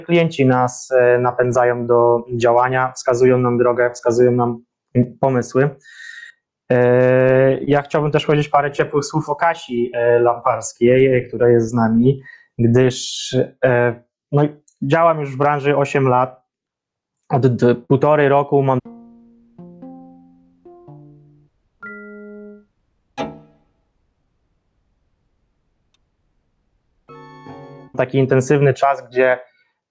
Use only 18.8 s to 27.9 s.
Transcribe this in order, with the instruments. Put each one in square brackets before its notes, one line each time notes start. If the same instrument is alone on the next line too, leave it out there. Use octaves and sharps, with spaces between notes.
[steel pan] A#3
F3
C4
F4
D3
[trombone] G#3 [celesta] F6 B6
[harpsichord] D2 D#3 D4 E5 G#5
[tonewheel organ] D3 C4 F#4 [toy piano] A#4 [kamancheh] A5 C#6
[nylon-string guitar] C#3 A#4 [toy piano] C#4 D4